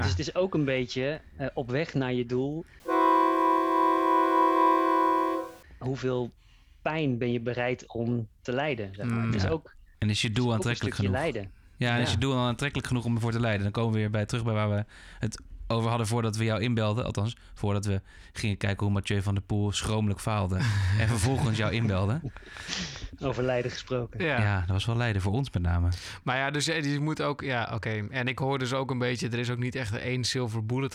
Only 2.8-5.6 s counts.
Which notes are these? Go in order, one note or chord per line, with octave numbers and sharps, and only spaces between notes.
E4 F#4 B4 C5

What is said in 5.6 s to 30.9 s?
Hoeveel pijn ben je bereid om te lijden? Zeg maar. Mm, het is ja. ook, En is je doel is aantrekkelijk genoeg? lijden. Ja, en is Ja. je doel dan aantrekkelijk genoeg om ervoor te leiden? Dan komen we weer bij terug bij waar we het over hadden voordat we jou inbelden. Althans, voordat we gingen kijken hoe Mathieu van der Poel schromelijk faalde. en vervolgens jou inbelden. Over lijden gesproken. Ja. Ja. dat was wel lijden voor ons met name. Maar ja, dus eh, je moet ook, ja, oké. En ik hoor dus ook een beetje, er is ook niet echt één silver bullet